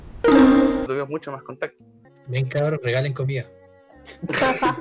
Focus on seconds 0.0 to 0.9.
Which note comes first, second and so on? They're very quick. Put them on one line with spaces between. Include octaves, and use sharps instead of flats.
A#4 D#4 C#4 C5 C4